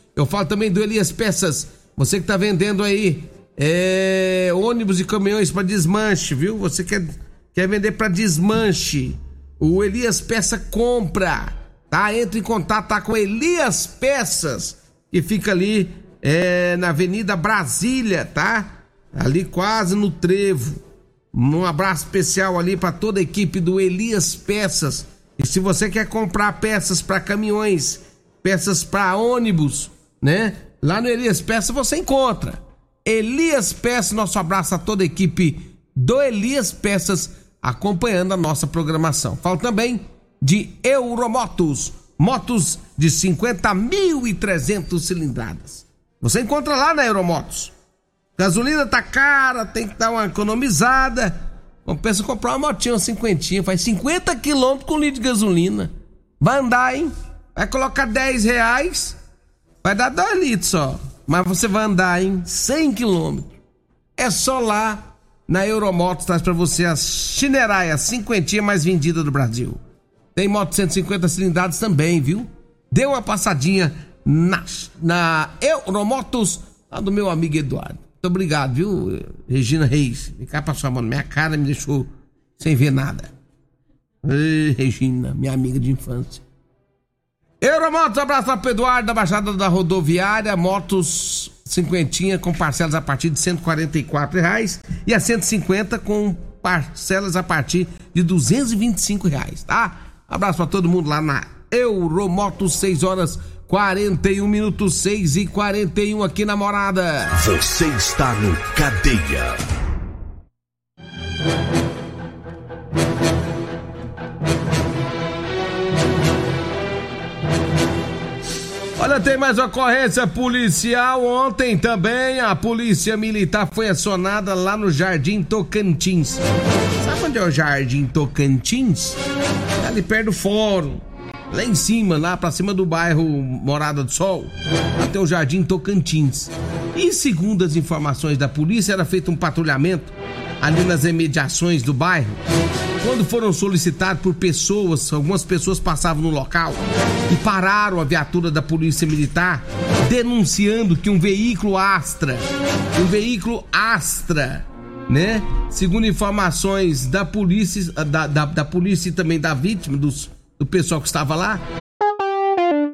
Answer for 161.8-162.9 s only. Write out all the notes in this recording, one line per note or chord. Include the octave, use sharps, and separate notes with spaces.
G#4
G4
F4
D4